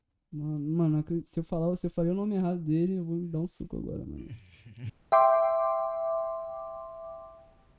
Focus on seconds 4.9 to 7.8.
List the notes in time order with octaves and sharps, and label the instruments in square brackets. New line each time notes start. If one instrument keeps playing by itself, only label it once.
[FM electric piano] E5 G5 C6 D6